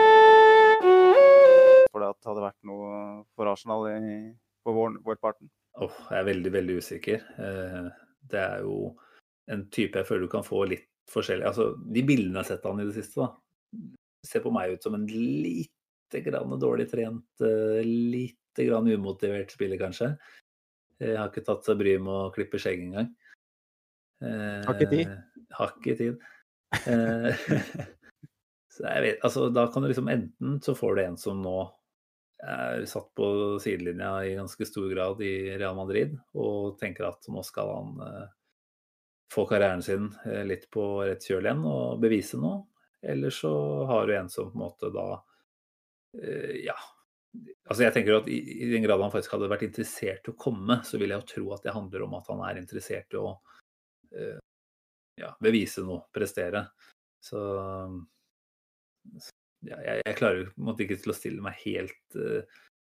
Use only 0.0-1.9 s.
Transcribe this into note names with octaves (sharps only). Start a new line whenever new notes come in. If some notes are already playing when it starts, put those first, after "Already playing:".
Already playing: A4
F#4
C#5
C5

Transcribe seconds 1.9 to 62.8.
for deg at hadde vært noe for Arsenal i, på vår, vår oh, jeg er veldig, veldig usikker. Eh, Det er jo en type jeg føler du kan få litt forskjellig Altså, de bildene jeg har sett av han i det siste, da, ser på meg ut som en lite grann dårlig trent, eh, lite grann umotivert spiller, kanskje. Jeg har ikke tatt seg bryet med å klippe skjegg engang. Eh, Har ikke tid. Har ikke tid. Eh, så jeg vet, altså, da kan du liksom enten så får du en som nå er satt på sidelinja i ganske stor grad i Real Madrid og tenker at nå skal han eh, få karrieren sin eh, litt på rett kjøl igjen og bevise noe. Eller så har du en som på en måte da eh, Ja. Altså jeg tenker at i, I den grad han faktisk hadde vært interessert i å komme, så vil jeg jo tro at det handler om at han er interessert i å eh, ja, bevise noe, prestere. Så ja, jeg, jeg klarer jo på en måte ikke til å stille meg helt uh,